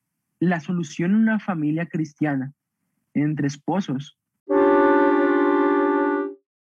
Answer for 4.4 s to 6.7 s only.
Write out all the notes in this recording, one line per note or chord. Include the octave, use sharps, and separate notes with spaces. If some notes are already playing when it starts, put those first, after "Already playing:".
C#4 D4 F4 G4